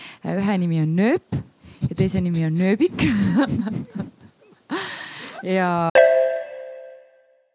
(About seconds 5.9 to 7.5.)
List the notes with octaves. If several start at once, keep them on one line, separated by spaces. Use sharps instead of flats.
C5 D5 E5